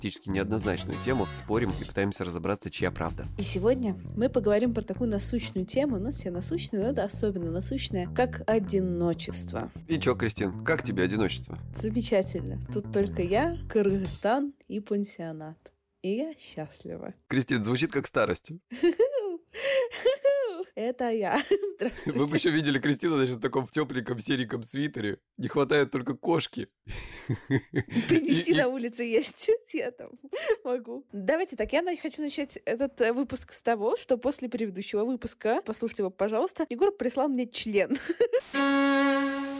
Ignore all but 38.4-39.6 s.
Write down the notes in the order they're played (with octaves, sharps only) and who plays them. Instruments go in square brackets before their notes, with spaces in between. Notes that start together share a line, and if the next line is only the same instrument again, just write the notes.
[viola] C#4